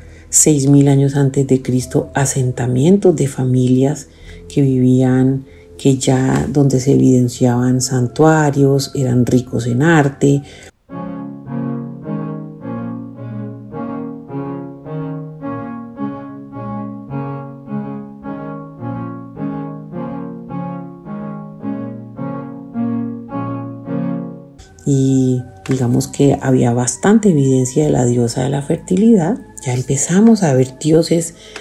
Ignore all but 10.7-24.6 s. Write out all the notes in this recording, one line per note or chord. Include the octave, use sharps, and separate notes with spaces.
C#3 F3 G#3 C#4
C#3 F3 A#3 C#4
D#3 G#3 C#4
A#2 F3 A#3 C#4
A#2 G#3 C#4
D#3 A#3 C#4
C#3 F3 C#4
D#3 C#4
A#2 A#3 C#4
C#3 G#3 C#4
A#2 G#3 C#4
C#3 A#3 C#4
C#3 G#3 C#4
D#3 G#3 C#4
A#2 F3 C#4
D#3 G#3 C#4
C#3 F3 A#3 C#4
C#3 F3 C#4
D#3 G#3 C#4
A#2 G#3 C#4
C#3 F3 A#3 C#4
A#2 A#3 C#4
A#2 F3 G#3 C#4
C#3 F3 A#3 C#4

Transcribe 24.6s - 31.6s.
y digamos que había bastante evidencia de la diosa de la fertilidad. Ya empezamos a ver dioses